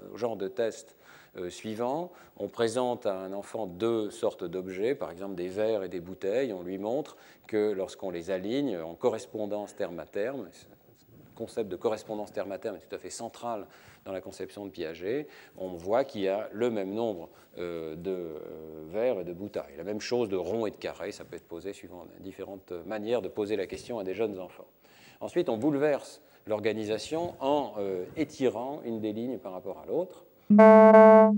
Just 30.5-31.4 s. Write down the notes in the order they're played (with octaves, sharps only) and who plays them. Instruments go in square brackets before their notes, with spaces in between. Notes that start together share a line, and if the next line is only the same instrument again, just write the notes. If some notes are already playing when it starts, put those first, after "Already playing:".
Already playing: [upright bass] G#3
[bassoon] A3
A3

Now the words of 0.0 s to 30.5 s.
genre de test euh, suivant. On présente à un enfant deux sortes d'objets, par exemple des verres et des bouteilles. On lui montre que lorsqu'on les aligne en correspondance terme à terme, concept de correspondance terme à terme est tout à fait central dans la conception de Piaget, on voit qu'il y a le même nombre euh, de euh, verres et de bouteilles. La même chose de ronds et de carrés, ça peut être posé suivant différentes manières de poser la question à des jeunes enfants. Ensuite, on bouleverse l'organisation en euh, étirant une des lignes par rapport à l'autre,